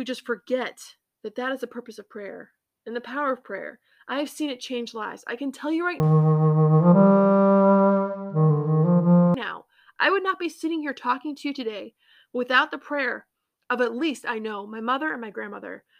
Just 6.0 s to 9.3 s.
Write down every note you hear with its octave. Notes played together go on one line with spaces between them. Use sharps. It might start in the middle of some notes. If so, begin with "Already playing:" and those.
Already playing: D#3
F3
G3
D#3
D3
D#3
F3
F3